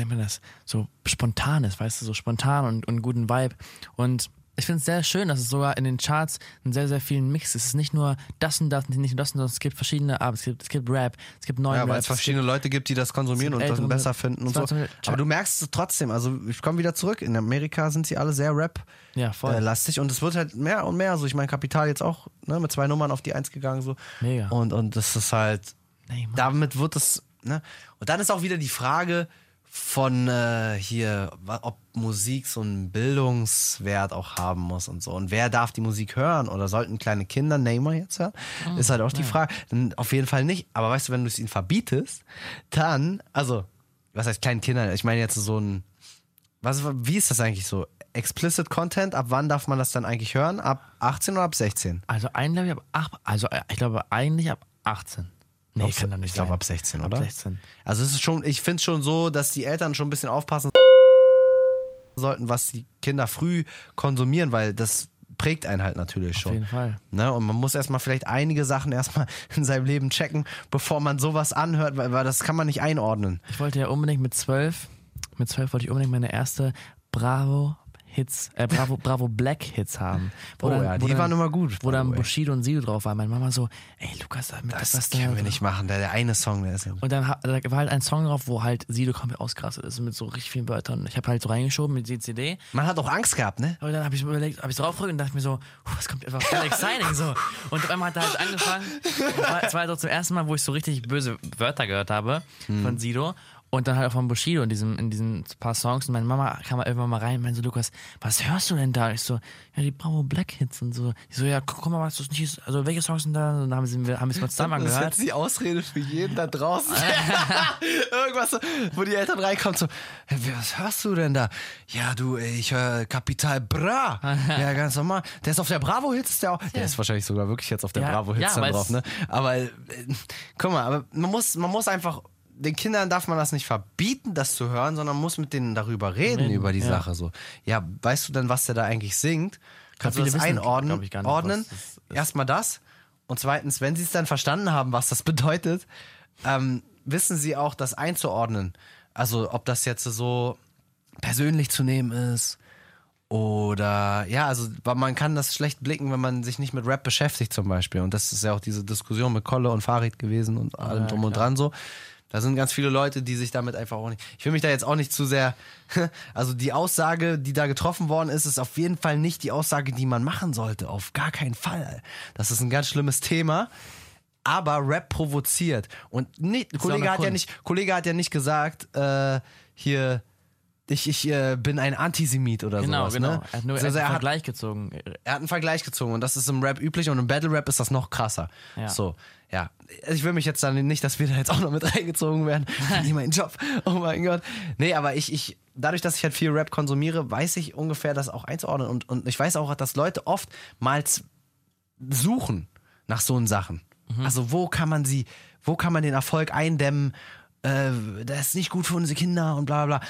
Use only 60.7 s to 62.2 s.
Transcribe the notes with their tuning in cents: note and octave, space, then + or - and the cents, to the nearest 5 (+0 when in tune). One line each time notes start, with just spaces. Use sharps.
C5 -10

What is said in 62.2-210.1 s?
sollten, was die Kinder früh konsumieren, weil das prägt einen halt natürlich schon. Auf jeden Fall. Ne? Und man muss erstmal vielleicht einige Sachen erstmal in seinem Leben checken, bevor man sowas anhört, weil, weil das kann man nicht einordnen. Ich wollte ja unbedingt mit 12 mit zwölf wollte ich unbedingt meine erste Bravo Hits, äh, Bravo, Bravo Black Hits haben. Wo Oh dann- ja, die dann- waren immer gut, Wo dann. Bushido und Sido drauf waren. Meine Mama so, ey Lukas, damit Das, was können da- wir nicht machen. Der, der eine Song, der ist. Und dann da war halt ein Song drauf, wo halt Sido komplett ausgerastet ist mit so richtig vielen Wörtern. Ich habe halt so reingeschoben mit die CD. Man hat auch Angst gehabt, ne? Und dann habe ich mir überlegt, habe ich drauf gedrückt und dachte mir so, das kommt einfach voll exciting so. Und auf einmal hat er halt angefangen. Und war- Es war halt so zum ersten Mal, wo ich so richtig böse Wörter gehört habe von Sido. Und dann halt auch von Bushido in, diesem, in diesen paar Songs. Und meine Mama kam mal irgendwann mal rein und meinte so, Lukas, was hörst du denn da? Ich so, ja, die Bravo Black Hits und so. Ich so, ja, guck, mal, was das nicht ist. Also, welche Songs sind da? Und dann haben sie, haben wir es mal zusammen Das ist angehört. jetzt die Ausrede für jeden da draußen. Irgendwas, so, wo die Eltern reinkommen, so, "Hey, was hörst du denn da? Ja, du, ich höre Kapital Bra. ja, ganz normal. Der ist auf der Bravo Hits, ist der auch. Der ist wahrscheinlich sogar wirklich jetzt auf der Ja, Bravo Hits ja, drauf, ne? Aber äh, guck mal, aber man muss, man muss einfach. Den Kindern darf man das nicht verbieten, das zu hören, sondern muss mit denen darüber reden, Reden, über die ja. Sache. So, ja, weißt du denn, was der da eigentlich singt? Kannst du viele das wissen, einordnen? ich, nicht, ordnen? das. Erstmal das. Und zweitens, wenn sie es dann verstanden haben, was das bedeutet, ähm, wissen sie auch, das einzuordnen. Also, ob das jetzt so persönlich zu nehmen ist oder ja, also man kann das schlecht blicken, wenn man sich nicht mit Rap beschäftigt zum Beispiel. Und das ist ja auch diese Diskussion mit Kolle und Farid gewesen und allem Ja, drum und klar. dran so. Da sind ganz viele Leute, die sich damit einfach auch nicht. Ich will mich da jetzt auch nicht zu sehr. Also die Aussage, die da getroffen worden ist, ist auf jeden Fall nicht die Aussage, die man machen sollte. Auf gar keinen Fall. Das ist ein ganz schlimmes Thema. Aber Rap provoziert. Und nicht, auch Kollege hat ja nicht, Kollege hat ja nicht gesagt, äh, hier, ich, ich äh, bin ein Antisemit oder Genau, sowas. genau. Ne? Er hat nur Also einen er, hat, Vergleich gezogen. er hat einen Vergleich gezogen und das ist im Rap üblich und im Battle Rap ist das noch krasser. Ja. So, ja. Ich will mich jetzt dann nicht, dass wir da jetzt auch noch mit reingezogen werden. Nie mein Job. Oh mein Gott. Nee, aber ich, ich, dadurch, dass ich halt viel Rap konsumiere, weiß ich ungefähr das auch einzuordnen und, und ich weiß auch, dass Leute oftmals suchen nach so Sachen. Also wo kann man sie, wo kann man den Erfolg eindämmen? Äh, das ist nicht gut für unsere Kinder und bla bla.